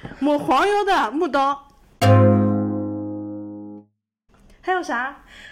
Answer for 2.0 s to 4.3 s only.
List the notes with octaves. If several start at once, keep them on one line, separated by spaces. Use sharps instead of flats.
G#2 C4 F4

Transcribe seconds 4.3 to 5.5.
还有啥？